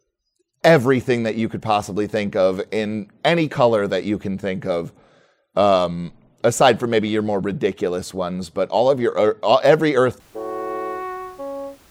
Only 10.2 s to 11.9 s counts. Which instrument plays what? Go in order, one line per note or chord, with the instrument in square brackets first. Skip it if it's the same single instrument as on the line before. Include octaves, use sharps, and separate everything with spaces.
[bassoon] A2 [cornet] F#4
[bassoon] C#4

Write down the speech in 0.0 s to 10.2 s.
everything that you could possibly think of in any color that you can think of um, aside from maybe your more ridiculous ones, but all of your all, every earth